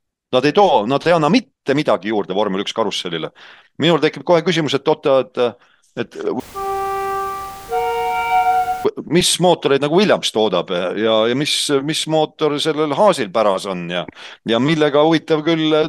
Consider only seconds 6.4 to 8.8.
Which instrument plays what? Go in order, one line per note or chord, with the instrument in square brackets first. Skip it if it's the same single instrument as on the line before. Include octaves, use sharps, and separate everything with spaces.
[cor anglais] G4
[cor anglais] A#4 [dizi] F#5